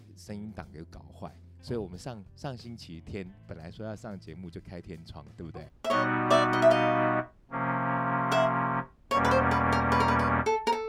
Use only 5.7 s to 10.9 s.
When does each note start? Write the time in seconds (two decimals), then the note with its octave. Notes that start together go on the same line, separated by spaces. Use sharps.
5.84 E5
5.90 B2 G3 B3 D#4 F#4 C#5 D#5
6.30 D5 E5
6.53 D#5
6.62 E5
6.70 D#5 F5
7.50 C3 F3 A#3 C#4
8.31 E5 F#5
9.11 E2 B2 G3 A#3 C#4 C#5
9.25 B4
9.31 C5
9.51 B4
9.72 A#4
9.92 B4
10.00 A#4
10.08 B4
10.19 B4
10.46 A4
10.67 A#4
10.72 A4